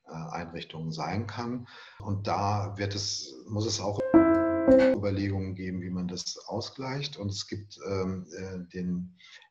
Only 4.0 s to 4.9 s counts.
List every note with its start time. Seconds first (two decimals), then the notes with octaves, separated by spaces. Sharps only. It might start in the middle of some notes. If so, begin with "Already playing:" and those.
Already playing: C5
4.14 E4
4.68 C4